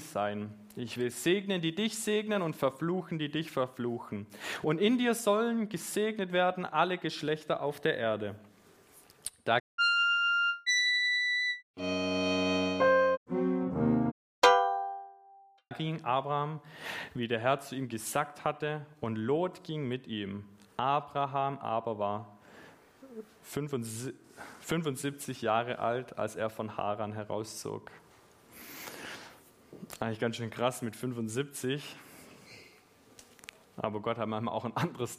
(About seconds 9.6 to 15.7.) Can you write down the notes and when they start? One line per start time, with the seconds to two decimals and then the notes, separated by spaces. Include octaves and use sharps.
9.78 F6
10.66 B6
11.78 F#2 D#5
12.80 C5 G6
13.31 F#3 C4
13.73 D#2 C3 A#3
14.43 G4 B4 F5 G5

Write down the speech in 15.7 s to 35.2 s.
ging Abraham, wie der Herr zu ihm gesagt hatte, und Lot ging mit ihm. Abraham aber war 75 Jahre alt, als er von Haran herauszog. Eigentlich ganz schön krass mit 75. Aber Gott hat manchmal auch ein anderes